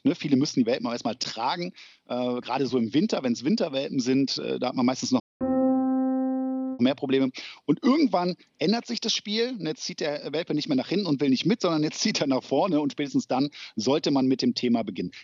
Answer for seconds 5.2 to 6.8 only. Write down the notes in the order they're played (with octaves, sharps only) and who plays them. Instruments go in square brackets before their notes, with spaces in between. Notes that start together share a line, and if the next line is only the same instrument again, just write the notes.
[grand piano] C4